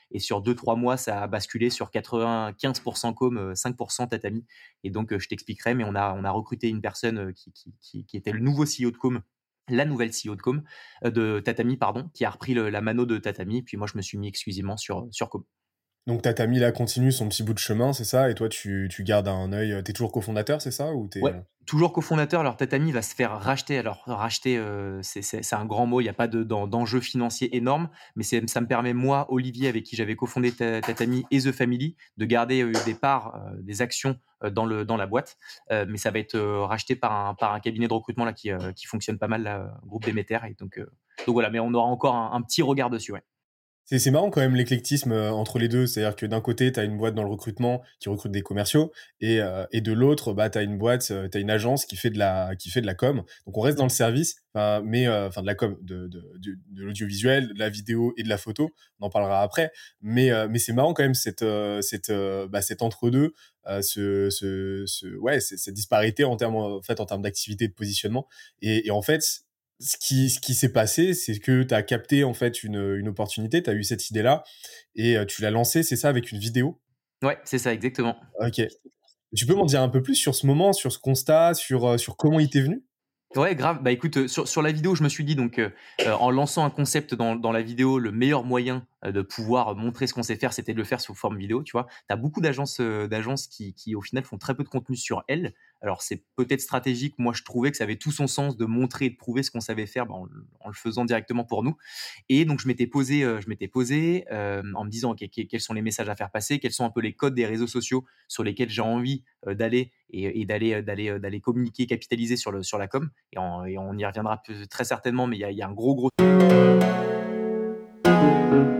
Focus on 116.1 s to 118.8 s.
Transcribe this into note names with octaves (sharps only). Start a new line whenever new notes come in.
C#3 F#3
F3
B2 D3
F#3 A3
F3 G#3 B3
D3
C#3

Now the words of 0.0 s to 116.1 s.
Et sur 2-3 mois, ça a basculé sur 95% Com, 5% Tatami. Et donc, je t'expliquerai, mais on a, on a recruté une personne qui, qui, qui, qui était le nouveau CEO de Com la nouvelle CEO de Com, euh, de Tatami, pardon, qui a repris le, la mano de Tatami. Puis moi, je me suis mis exclusivement sur, sur Com. Donc ta Tammy là continue son petit bout de chemin, c'est ça? Et toi tu, tu gardes un œil. T'es toujours cofondateur, c'est ça? Ou Ouais, toujours cofondateur. Alors Tatami va se faire racheter. Alors racheter, euh, c'est un grand mot. Il n'y a pas d'enjeu de, financier énorme, mais ça me permet moi, Olivier, avec qui j'avais cofondé Tatami et The Family, de garder euh, des parts, euh, des actions dans le dans la boîte. mais ça va être racheté par un par un cabinet de recrutement là qui qui fonctionne pas mal, là, groupe Demeter. Et donc donc voilà. Mais on aura encore un, un petit regard dessus. Ouais. C'est marrant quand même l'éclectisme euh, entre les deux, c'est-à-dire que d'un côté tu as une boîte dans le recrutement qui recrute des commerciaux et, euh, et de l'autre bah tu as une boîte, euh, tu une agence qui fait de la qui fait de la com. Donc on reste dans le service, mais enfin de la com de de, de, de l'audiovisuel, de la vidéo et de la photo, on en parlera après, mais mais c'est marrant quand même cette cette bah, cet entre-deux ce, ce, ce ouais cette disparité en termes en fait en termes d'activité de positionnement. Et, et en fait ce qui, ce qui s'est passé, c'est que tu as capté en fait une, une opportunité, tu as eu cette idée-là et euh, tu l'as lancée, c'est ça, avec une vidéo? Ouais, c'est ça, exactement. Ok. Tu peux m'en dire un peu plus sur ce moment, sur ce constat, sur, euh, sur comment il t'est venu? Ouais, grave. Bah écoute, euh, sur, sur la vidéo, je me suis dit donc en lançant un concept dans, dans la vidéo, le meilleur moyen de pouvoir montrer ce qu'on sait faire, c'était de le faire sous forme vidéo. Tu vois, t'as beaucoup d'agences d'agences qui, qui au final font très peu de contenu sur elles, alors c'est peut-être stratégique. Moi, je trouvais que ça avait tout son sens de montrer et de prouver ce qu'on savait faire bah, en, le faisant directement pour nous. Et donc je m'étais posé, euh, je m'étais posé euh, en me disant quels sont les messages à faire passer, quels sont un peu les codes des réseaux sociaux sur lesquels j'ai envie euh, d'aller et, d'aller d'aller d'aller communiquer, capitaliser sur le sur la com. Et, on y reviendra très certainement, mais il y a, y a, un gros gros